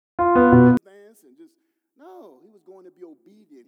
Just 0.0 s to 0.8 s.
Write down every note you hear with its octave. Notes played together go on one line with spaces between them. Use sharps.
F4
B3
B2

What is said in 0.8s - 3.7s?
dance and just no, he was going to be obedient.